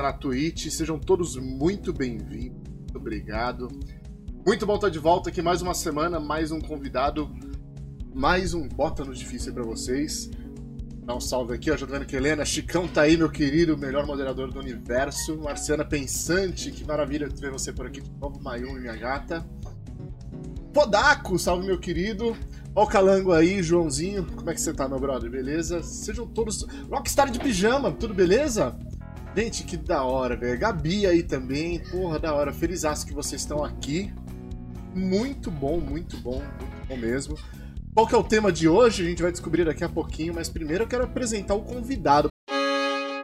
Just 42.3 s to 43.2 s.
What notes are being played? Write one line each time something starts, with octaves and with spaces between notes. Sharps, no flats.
C#4 G#4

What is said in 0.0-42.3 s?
na Twitch. Sejam todos muito bem-vindos, muito obrigado. Muito bom estar de volta aqui mais uma semana, mais um convidado, mais um Bota no Difícil para vocês. Dá um salve aqui, ó, já tô vendo que Helena, Chicão tá aí, meu querido, melhor moderador do universo. Marciana Pensante, que maravilha ver você por aqui de novo, Mayumi, minha gata. Podaco, salve meu querido. Ó o Calango aí, Joãozinho. Como é que você tá, meu brother? Beleza? Sejam todos. Rockstar de pijama, tudo beleza? Gente, que da hora, velho. Gabi aí também. Porra, da hora. Felizaço que vocês estão aqui. Muito bom, muito bom, muito bom mesmo. Qual que é o tema de hoje? A gente vai descobrir daqui a pouquinho, mas primeiro eu quero apresentar o convidado